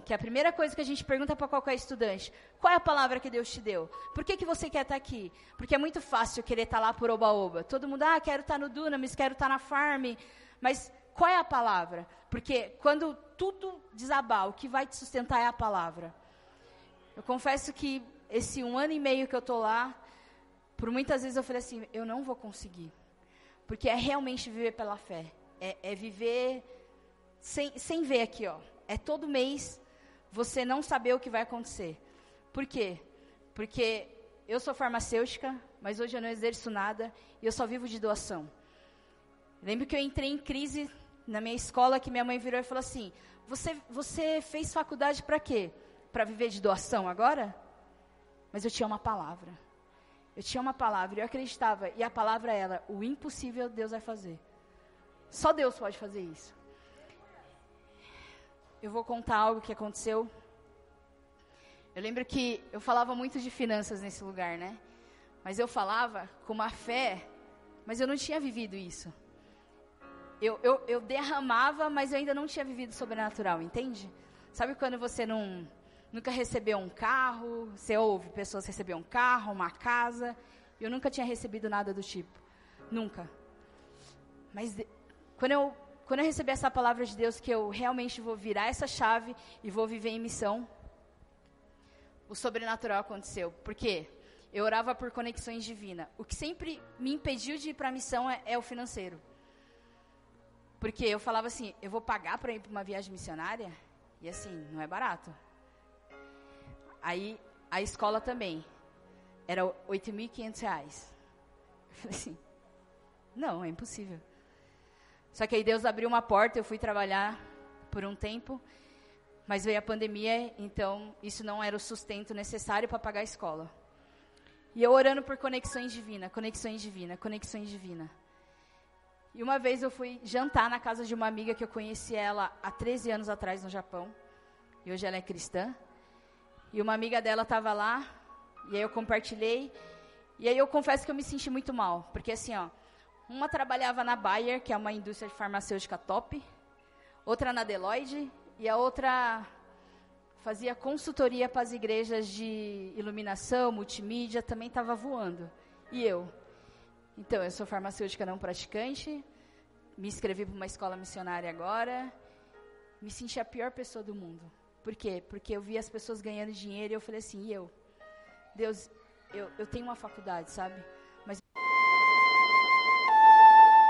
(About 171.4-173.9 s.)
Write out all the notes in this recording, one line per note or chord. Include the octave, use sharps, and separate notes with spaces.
C6
A5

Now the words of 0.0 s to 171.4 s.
que a primeira coisa que a gente pergunta para qualquer estudante, qual é a palavra que Deus te deu? Por que, que você quer estar tá aqui? Porque é muito fácil querer estar tá lá por oba-oba. Todo mundo, ah, quero estar tá no Dunamis, quero estar na Farm. Mas qual é a palavra? Porque quando tudo desabar, o que vai te sustentar é a palavra. Eu confesso que esse um ano e meio que eu estou lá, por muitas vezes eu falei assim, eu não vou conseguir. Porque é realmente viver pela fé. É, é viver sem, sem ver aqui, ó. É todo mês você não saber o que vai acontecer. Por quê? Porque eu sou farmacêutica, mas hoje eu não exerço nada e eu só vivo de doação. Lembro que eu entrei em crise na minha escola que minha mãe virou e falou assim: Você, você fez faculdade para quê? Para viver de doação agora? Mas eu tinha uma palavra. Eu tinha uma palavra, eu acreditava, e a palavra era: o impossível Deus vai fazer. Só Deus pode fazer isso. Eu vou contar algo que aconteceu. Eu lembro que eu falava muito de finanças nesse lugar, né? Mas eu falava com uma fé, mas eu não tinha vivido isso. Eu, eu, eu derramava, mas eu ainda não tinha vivido sobrenatural, entende? Sabe quando você não nunca recebeu um carro, você ouve pessoas receber um carro, uma casa. Eu nunca tinha recebido nada do tipo. Nunca. Mas quando eu quando eu recebi essa palavra de Deus que eu realmente vou virar essa chave e vou viver em missão, o sobrenatural aconteceu. Por quê? Eu orava por conexões divinas. O que sempre me impediu de ir para a missão é, é o financeiro. Porque eu falava assim, eu vou pagar para ir para uma viagem missionária? E assim, não é barato. Aí, a escola também. Era R$ 8.500. Eu falei assim, não, é impossível. Só que aí Deus abriu uma porta, eu fui trabalhar por um tempo, mas veio a pandemia, então isso não era o sustento necessário para pagar a escola. E eu orando por conexões divinas, conexões divinas, conexões divinas. E uma vez eu fui jantar na casa de uma amiga que eu conheci ela há 13 anos atrás no Japão. E hoje ela é cristã. E uma amiga dela estava lá. E aí eu compartilhei. E aí eu confesso que eu me senti muito mal. Porque assim, ó. Uma trabalhava na Bayer, que é uma indústria de farmacêutica top. Outra na Deloitte. E a outra fazia consultoria para as igrejas de iluminação, multimídia. Também estava voando. E eu? Então, eu sou farmacêutica não praticante, me inscrevi para uma escola missionária agora, me senti a pior pessoa do mundo. Por quê? Porque eu vi as pessoas ganhando dinheiro e eu falei assim, e eu? Deus, eu, eu tenho uma faculdade, sabe? Mas